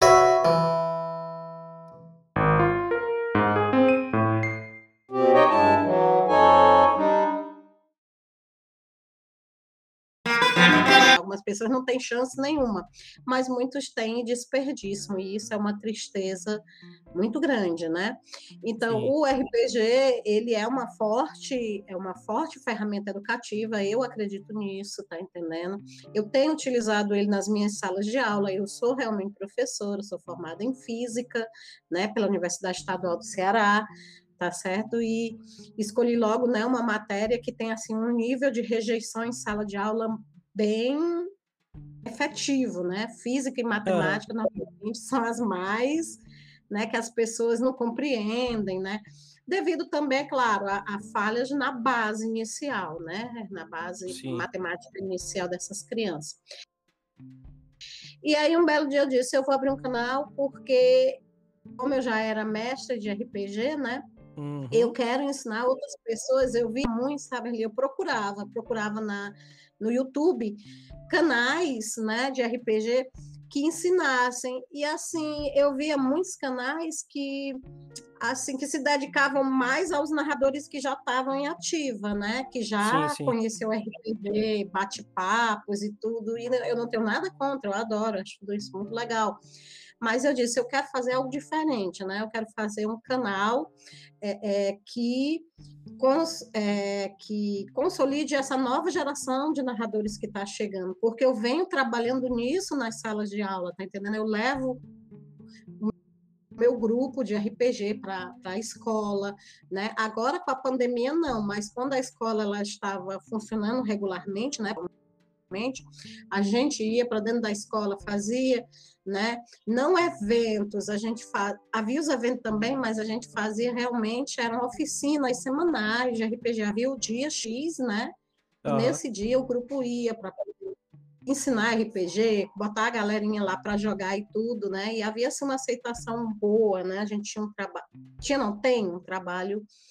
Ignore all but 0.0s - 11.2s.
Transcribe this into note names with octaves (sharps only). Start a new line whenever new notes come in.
F#4 B4 C#5 E5
E3
G#1
F4
A#4
G#2
G#4
C4
D#7
A2
C7
B2 C4 G4
D#4 G4 C#5 D#5 G5
G2 G#3 E4 A5
E3 F#3
F2 D#4 A4 C#5 G#5
G3 D4 D#4
A#3
B4
F3 A#3 B3
G2 B2
C4 E4 G4
B3 C4 F4